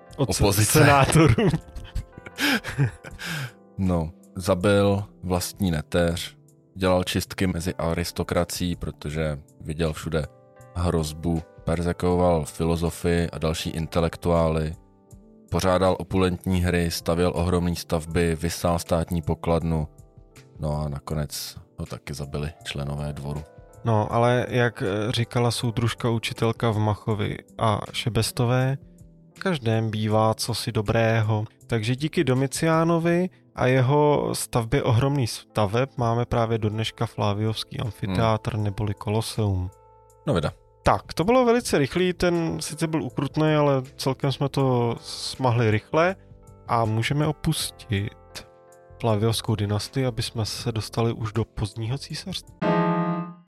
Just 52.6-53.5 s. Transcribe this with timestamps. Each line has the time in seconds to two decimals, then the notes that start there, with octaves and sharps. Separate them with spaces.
52.62 E3 F3 G#3 D#4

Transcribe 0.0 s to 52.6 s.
od opozice. senátorů. no, zabil vlastní neteř, dělal čistky mezi aristokrací, protože viděl všude hrozbu, perzekoval filozofy a další intelektuály, pořádal opulentní hry, stavěl ohromné stavby, vysál státní pokladnu, no a nakonec ho taky zabili členové dvoru. No, ale jak eh, říkala soudružka učitelka v Machovi a Šebestové, každém bývá cosi dobrého. Takže díky Domiciánovi a jeho stavbě ohromný staveb máme právě do dneška Fláviovský amfiteátr hmm. neboli Koloseum. No vida. Tak, to bylo velice rychlý, ten sice byl ukrutný, ale celkem jsme to smahli rychle a můžeme opustit Flaviovskou dynastii, aby jsme se dostali už do pozdního císařství.